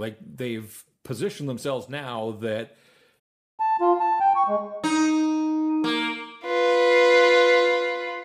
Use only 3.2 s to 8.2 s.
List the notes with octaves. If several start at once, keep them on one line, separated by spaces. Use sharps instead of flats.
A5
F4
A5
G5
C#6
G#3
D#4
A#3
F4 B4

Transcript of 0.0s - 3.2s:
Like they've positioned themselves now that